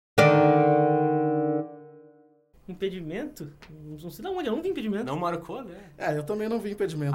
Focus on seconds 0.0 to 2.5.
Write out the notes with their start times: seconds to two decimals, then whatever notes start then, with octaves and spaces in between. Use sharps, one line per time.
0.18 D3 D#3 D5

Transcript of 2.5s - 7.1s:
Impedimento? Não sei de onde, eu não vi impedimento. Não marcou, né? Ah, eu também não vi impedimento.